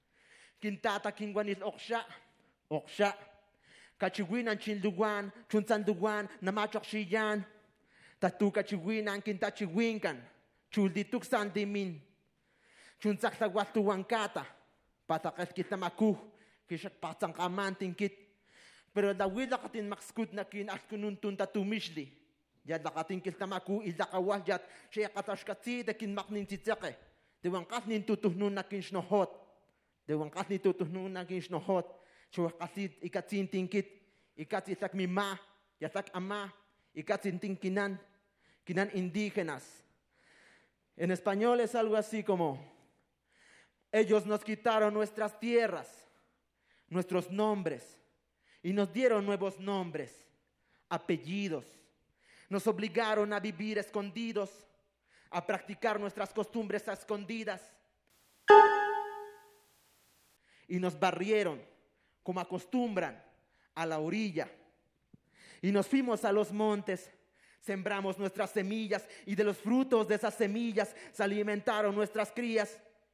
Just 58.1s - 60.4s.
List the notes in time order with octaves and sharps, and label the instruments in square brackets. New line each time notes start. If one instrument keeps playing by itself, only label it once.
[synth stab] G#4 A5 F#6 G#6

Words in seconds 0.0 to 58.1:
Kintata kinwanil oksha. Oksha. Kachiwinan chin luwan, chunsan luwan, namachok shiyan. Tatu kachiwinan kintachiwinkan. Chuldituk sandimin. Chunsak tawatuwankata. Patakas kitamakuh. Kishak patang kamantin kit. Pero dawila katin makskut na kin askunun tuntatumishli. Yad lakatin kiltamaku ilakawah yat siya katashkatsi da kin maknin titsake. Dewangkas nin tutuhnun na kin shnohot. Dewangkas nin tutuhnun na kin shnohot. Siya kasit ikatsin tingkit. Ikatsin mima. Yasak ama kinan, kinan indígenas. En español es algo así como, ellos nos quitaron nuestras tierras, nuestros nombres, y nos dieron nuevos nombres, apellidos. Nos obligaron a vivir escondidos, a practicar nuestras costumbres a escondidas,